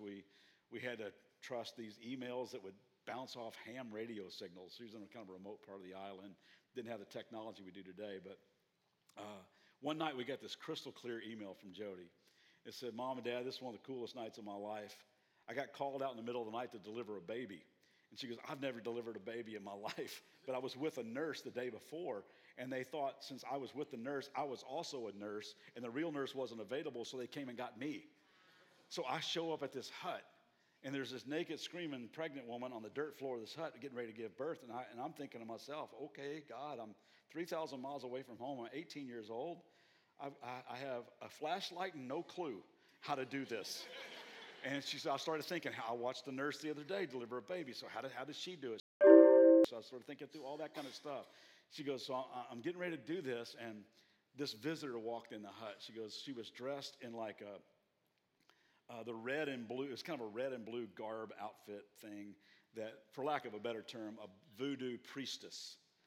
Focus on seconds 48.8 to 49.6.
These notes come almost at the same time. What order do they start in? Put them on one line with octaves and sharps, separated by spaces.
D5 G4 E4 C5